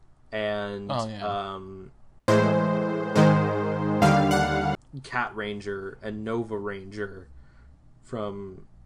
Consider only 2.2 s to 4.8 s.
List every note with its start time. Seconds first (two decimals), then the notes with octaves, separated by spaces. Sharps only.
2.28 A2 E3 G#3 C5
3.16 G#2 D#3 G#3 C5
4.02 D#2 D3 G3 F5
4.31 F#5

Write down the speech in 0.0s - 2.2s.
and Oh, yeah. um,